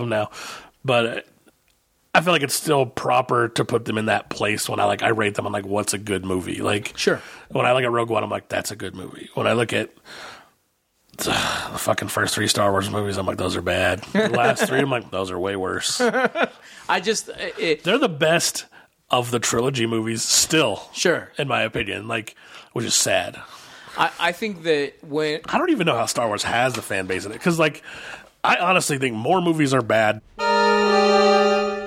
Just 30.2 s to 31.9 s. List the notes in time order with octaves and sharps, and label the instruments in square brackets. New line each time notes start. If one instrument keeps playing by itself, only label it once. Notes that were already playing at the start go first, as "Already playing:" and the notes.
[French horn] G#3 [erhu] A#4 [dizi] D5 [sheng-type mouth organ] D#6 F6
[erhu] G4 [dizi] D5